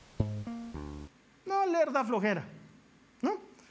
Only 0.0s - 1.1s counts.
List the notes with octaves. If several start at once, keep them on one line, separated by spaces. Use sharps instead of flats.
G#2
A#3
D2